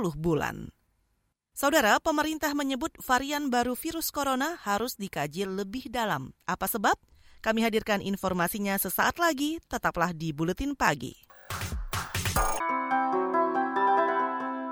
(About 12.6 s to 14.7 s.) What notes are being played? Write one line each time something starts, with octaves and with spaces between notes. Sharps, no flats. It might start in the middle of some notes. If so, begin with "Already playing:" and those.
Already playing: E4 D5 F#5
C4
C4 G5
F#3
E4
C4 G5
G3 A5
G5
E4 E5
F#5
C4
C4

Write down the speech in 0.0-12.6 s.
bulan. Saudara, pemerintah menyebut varian baru virus corona harus dikaji lebih dalam. Apa sebab? Kami hadirkan informasinya sesaat lagi, tetaplah di Buletin Pagi.